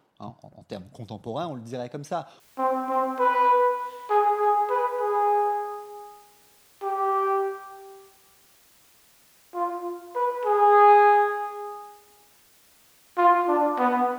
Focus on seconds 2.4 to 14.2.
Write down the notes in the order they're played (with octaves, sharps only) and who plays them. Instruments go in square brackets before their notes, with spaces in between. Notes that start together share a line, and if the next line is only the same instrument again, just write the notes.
[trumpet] C4
C4
B4
G#4
G#4
B4
G#4
G4
F4
B4
G#4
F4
D4
B3